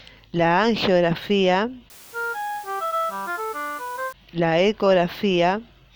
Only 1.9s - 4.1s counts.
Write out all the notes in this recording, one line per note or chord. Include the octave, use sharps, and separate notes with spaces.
A#4
G#5
G4
E5
E5
G3
F4
A4
D4
B4
C5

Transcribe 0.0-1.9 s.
la angiografía,